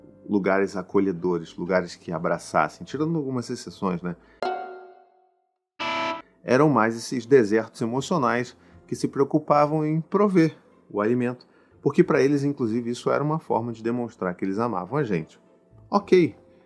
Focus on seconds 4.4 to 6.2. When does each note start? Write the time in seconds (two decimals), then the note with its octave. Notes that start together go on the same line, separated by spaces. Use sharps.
4.42 F#4 F5
5.80 D4 E4